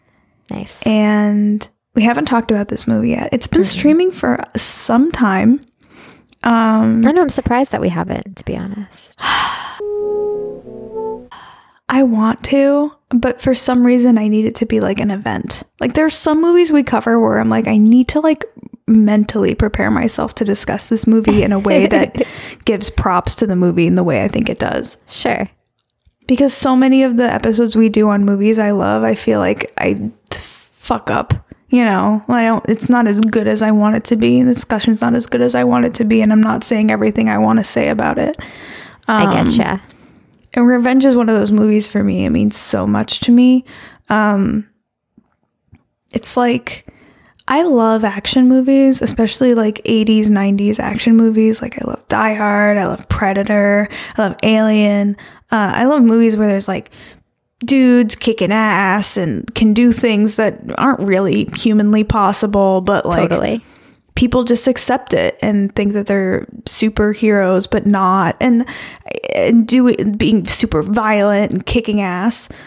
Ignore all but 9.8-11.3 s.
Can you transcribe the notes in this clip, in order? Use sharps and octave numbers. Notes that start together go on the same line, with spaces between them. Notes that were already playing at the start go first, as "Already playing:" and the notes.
Already playing: G#4
A2 F#3 B3
C#3 F3 B3
B2 A3
B2 F#3 B3 A4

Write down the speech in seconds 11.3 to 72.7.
I want to, but for some reason I need it to be like an event. Like there's some movies we cover where I'm like I need to like mentally prepare myself to discuss this movie in a way that gives props to the movie in the way I think it does. Sure. because so many of the episodes we do on movies I love, I feel like I fuck up. You know, I don't. It's not as good as I want it to be. The discussion's not as good as I want it to be, and I'm not saying everything I want to say about it. I Um, getcha. And Revenge is one of those movies for me. It means so much to me. Um, it's like I love action movies, especially like 80s, 90s action movies. Like I love Die Hard, I love Predator, I love Alien. Uh, I love movies where there's like dudes kicking ass and can do things that aren't really humanly possible, but like totally. people just accept it and think that they're superheroes but not and and do it being super violent and kicking ass